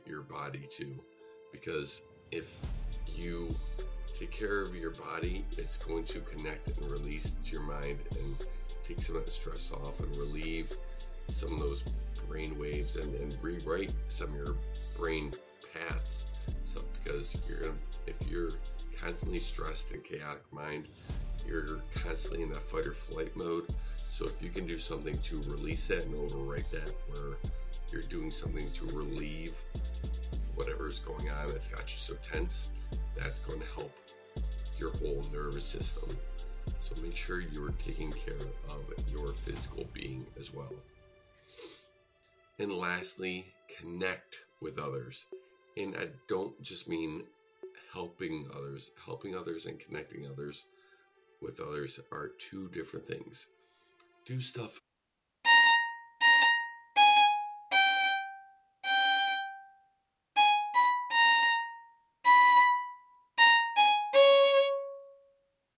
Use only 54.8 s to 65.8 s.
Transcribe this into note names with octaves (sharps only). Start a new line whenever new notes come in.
A#5
A#5
G#5
G5
G5
G#5
B5
A#5
B5
A#5
G#5
C#5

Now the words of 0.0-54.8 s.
your body too. Because if you take care of your body, it's going to connect and release to your mind and take some of that stress off and relieve some of those brain waves and, and rewrite some of your brain paths. So because you're gonna if you're constantly stressed and chaotic mind, you're constantly in that fight or flight mode. So if you can do something to release that and overwrite that, where you're doing something to relieve whatever's going on that's got you so tense, that's going to help your whole nervous system. So make sure you're taking care of your physical being as well. And lastly, connect with others. And I don't just mean helping others, helping others and connecting others with others are two different things. Do stuff